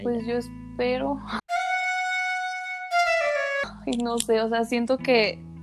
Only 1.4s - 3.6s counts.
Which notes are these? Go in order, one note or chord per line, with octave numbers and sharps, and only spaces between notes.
F5
F#5
F5
E5
D5
C#5